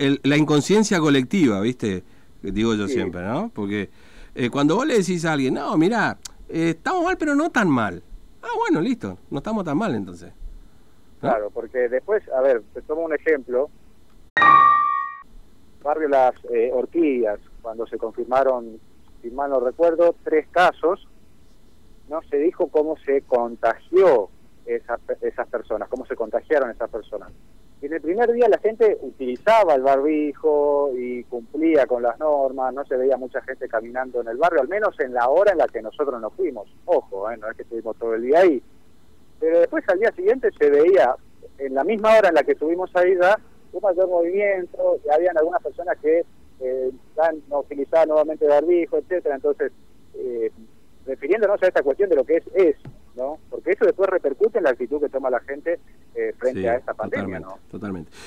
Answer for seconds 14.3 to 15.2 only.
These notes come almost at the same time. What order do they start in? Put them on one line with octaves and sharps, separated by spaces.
A#6 D6 C#6